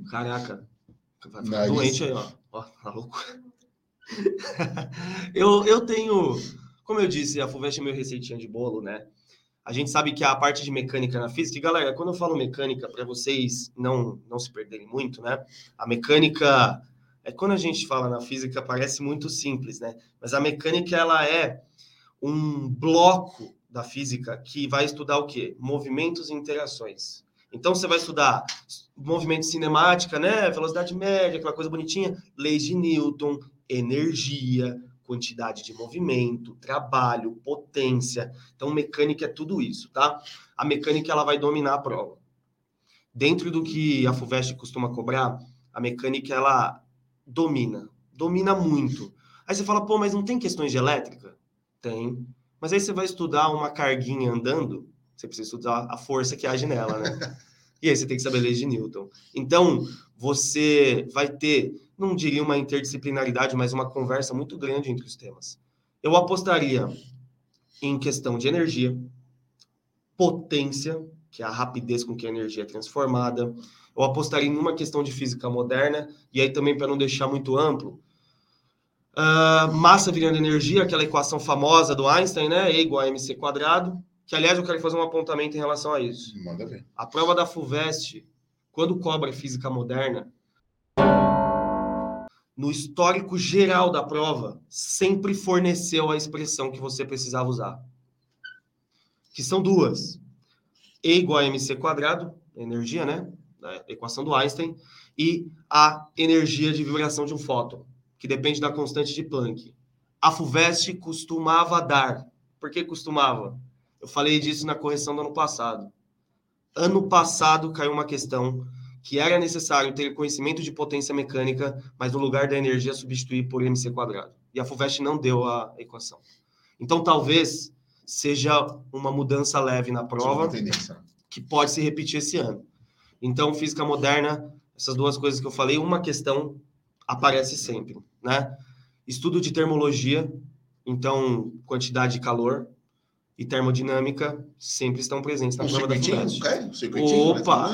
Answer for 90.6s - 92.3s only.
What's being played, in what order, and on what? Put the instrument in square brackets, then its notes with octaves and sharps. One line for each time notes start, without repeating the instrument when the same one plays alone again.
[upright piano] G1 C#2 [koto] G3 C#4 D5 [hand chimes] E5 A5 F#6